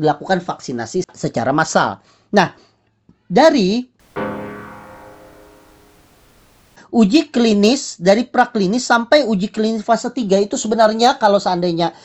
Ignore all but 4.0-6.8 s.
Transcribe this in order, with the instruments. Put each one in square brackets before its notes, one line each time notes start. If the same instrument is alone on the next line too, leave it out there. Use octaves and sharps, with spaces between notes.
[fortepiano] A1 E2 G#2 C3 F3 F#6